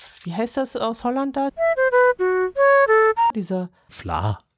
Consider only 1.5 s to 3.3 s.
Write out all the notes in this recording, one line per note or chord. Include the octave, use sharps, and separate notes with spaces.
E5
C5
B4
F#4
C#5
A4
A#5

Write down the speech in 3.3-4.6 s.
Dieser, Fla.